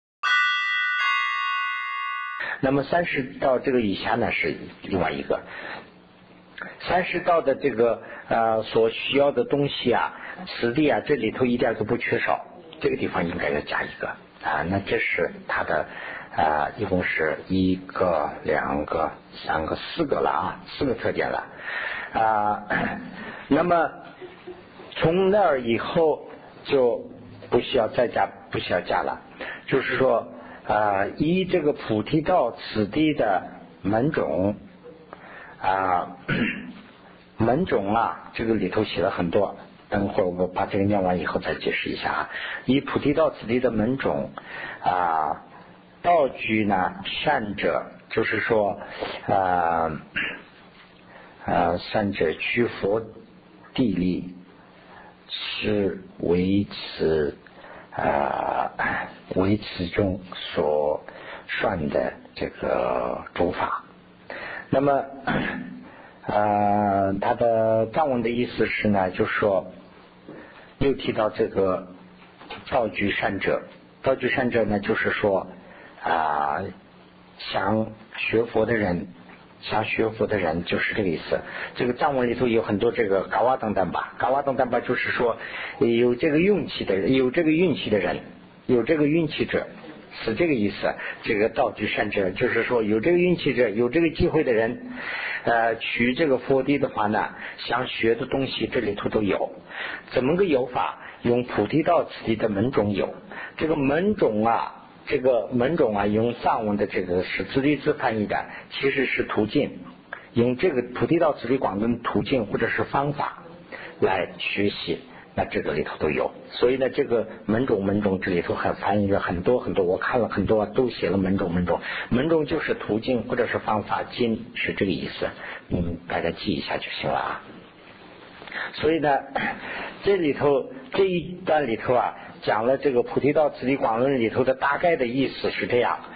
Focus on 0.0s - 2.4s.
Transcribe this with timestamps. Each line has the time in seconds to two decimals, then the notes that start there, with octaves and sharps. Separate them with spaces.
0.23 D6 D#6 F#6 G6 A#6 B6
0.98 C#6 G#6 C7 F7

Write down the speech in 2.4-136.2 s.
那么三十到这个以下呢是另外一个，三十道的这个呃所需要的东西啊，此地啊这里头一点都不缺少。这个地方应该要加一个啊，那这是它的啊，一共是一个、两个、三个、四个了啊，四个特点了啊。那么从那儿以后就不需要再加，不需要加了。就是说啊，依这个菩提道此地的门种啊，门种啊，这个里头写了很多。等会儿我把这个念完以后再解释一下啊。以菩提道此地的门种啊，道居呢善者，就是说啊啊善者居佛地利，是为此啊为此中所算的这个主法。那么啊，他的藏文的意思是呢，就是说。又提到这个道具善者，道具善者呢，就是说啊，想学佛的人，想学佛的人就是这个意思。这个藏文里头有很多这个嘎瓦等等吧，嘎瓦等等吧，就是说有这个运气的人，有这个运气的人，有这个运气者。是这个意思，这个道具善者，就是说有这个运气者，有这个机会的人，呃，取这个佛地的话呢，想学的东西这里头都有。怎么个有法？用菩提道此地的门种有，这个门种啊，这个门种啊，用藏文的这个是自立字翻译的，其实是途径，用这个菩提道此地广的途径或者是方法来学习。那这个里头都有，所以呢，这个门种门种这里头还翻译了很多很多，我看了很多都写了门种门种，门种就是途径或者是方法，经是这个意思，你们大家记一下就行了啊。所以呢，这里头这一段里头啊，讲了这个菩提道次第广论里头的大概的意思是这样。